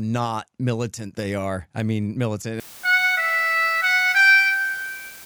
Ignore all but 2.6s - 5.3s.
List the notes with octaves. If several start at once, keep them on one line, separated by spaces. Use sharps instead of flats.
F#5
E5
F#5
G5